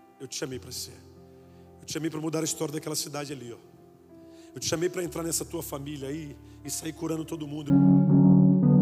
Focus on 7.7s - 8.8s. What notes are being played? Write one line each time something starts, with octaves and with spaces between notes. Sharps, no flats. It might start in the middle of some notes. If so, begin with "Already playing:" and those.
Already playing: D3 F#3 C#4
D3 F#3 C#4
D3 F#3 B3